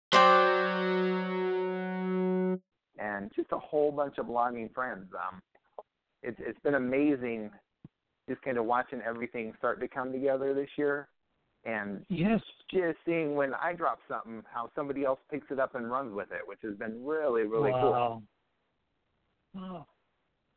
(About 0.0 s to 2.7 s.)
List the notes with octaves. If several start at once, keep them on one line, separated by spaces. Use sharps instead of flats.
F#3 C5 D5 G5